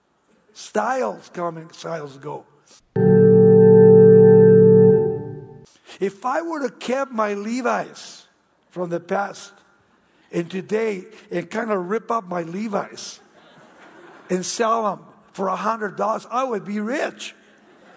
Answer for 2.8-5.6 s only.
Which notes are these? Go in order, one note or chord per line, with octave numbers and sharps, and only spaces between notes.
A#2 D3 F#3 G4 A4